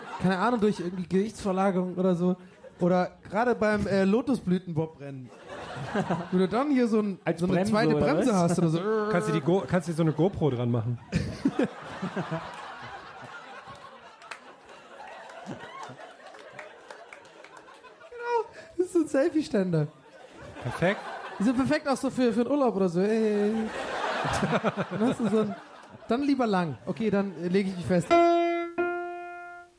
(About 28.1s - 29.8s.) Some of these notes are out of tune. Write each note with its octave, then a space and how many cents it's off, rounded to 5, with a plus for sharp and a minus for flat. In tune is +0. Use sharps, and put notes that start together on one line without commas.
F4 -40
F4 +5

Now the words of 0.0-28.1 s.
Keine Ahnung, durch irgendwie Gewichtsverlagerung oder so. Oder gerade beim äh, Lotusblütenbobrennen. Wenn du dann hier so, ein, Als so eine Bremse, zweite oder Bremse was? hast oder so. kannst du die Go kannst du so eine GoPro dran machen. Das ist so ein Selfie-Ständer. Perfekt. Die sind perfekt auch so für, für einen Urlaub oder so. Ey. Dann, so ein, dann lieber lang. Okay, dann lege ich mich fest.